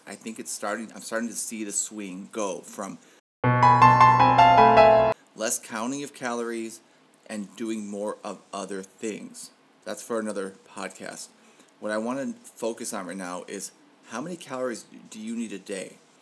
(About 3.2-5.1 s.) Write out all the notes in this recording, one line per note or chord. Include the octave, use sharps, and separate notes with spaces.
B2
G#5 B5
B2 A5 C6
A5 C6
C4 G#5 B5
F5 A5
A3 G#5 B5
E5 G#5